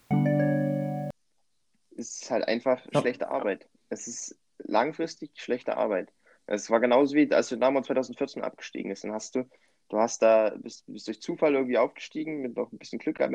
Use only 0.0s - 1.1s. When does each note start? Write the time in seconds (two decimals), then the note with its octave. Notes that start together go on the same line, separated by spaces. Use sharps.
0.11 D3 G3 B3 D4 F#5
0.26 D5
0.40 C#5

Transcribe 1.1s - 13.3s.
Es ist halt einfach ja. schlechte Arbeit. Es ist langfristig schlechte Arbeit. Es war genauso wie, als Dynamo 2014 abgestiegen ist. Dann hast du, du hast da, bist, bist durch Zufall irgendwie aufgestiegen mit noch ein bisschen Glück am